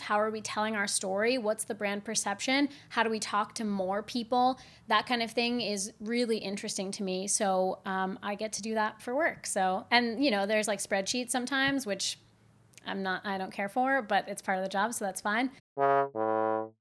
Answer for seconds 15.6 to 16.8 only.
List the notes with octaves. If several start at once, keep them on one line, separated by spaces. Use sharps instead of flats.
C#3
A2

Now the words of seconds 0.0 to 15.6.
How are we telling our story? What's the brand perception? How do we talk to more people? That kind of thing is really interesting to me. So um, I get to do that for work. So and you know, there's like spreadsheets sometimes, which I'm not, I don't care for, but it's part of the job, so that's fine.